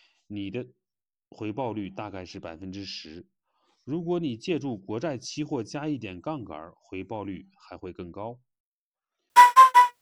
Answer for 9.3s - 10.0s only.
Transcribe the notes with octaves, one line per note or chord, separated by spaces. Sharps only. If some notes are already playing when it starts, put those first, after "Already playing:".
B5
C6
B5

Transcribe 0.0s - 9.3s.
你的回报率大概是百分之十。如果你借助国债期货加一点杠杆，回报率还会更高。